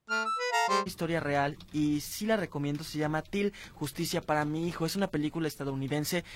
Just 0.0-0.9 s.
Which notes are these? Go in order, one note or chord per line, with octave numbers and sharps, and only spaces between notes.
A3 F6
E6
B4
A4 F5 A#5
G3 G#3 C5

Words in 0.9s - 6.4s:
historia real y sí la recomiendo, se llama Till, Justicia para mi hijo. Es una película estadounidense